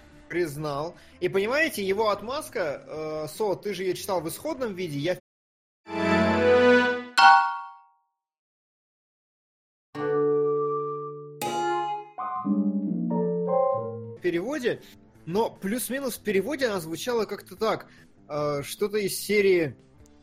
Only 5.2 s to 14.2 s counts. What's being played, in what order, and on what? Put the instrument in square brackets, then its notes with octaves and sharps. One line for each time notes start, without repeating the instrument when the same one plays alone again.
[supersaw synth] F#2 G#3 A3 E4 A5 D7
B3 B4
[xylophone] G5 A#5 C#6 F6 F#6
[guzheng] D3 F#4 [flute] D6
[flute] F4 [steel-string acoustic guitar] G#4
[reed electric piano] F#5 C6 D6 D#6
G3 G#3 C#4 D4
F3 A#3 D#4
F3 A4 D5 A#5
C5 C#5 G5 C6
A2 A#4